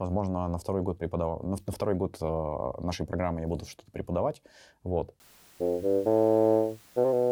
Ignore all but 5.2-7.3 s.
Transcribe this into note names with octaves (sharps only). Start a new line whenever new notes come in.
F2
G2
A2
B2
C3
B2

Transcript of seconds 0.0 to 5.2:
Возможно, на второй год преподав... на второй год э, нашей программы я буду что-то преподавать. Вот.